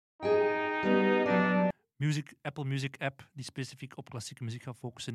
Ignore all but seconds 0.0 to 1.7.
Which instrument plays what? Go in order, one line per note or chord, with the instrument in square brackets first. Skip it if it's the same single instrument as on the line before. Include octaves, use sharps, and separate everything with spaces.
[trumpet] D#4 [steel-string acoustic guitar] G#4 D#5 G5
[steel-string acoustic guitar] G3 B3 C#4
[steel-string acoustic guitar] F#3 D5 [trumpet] D4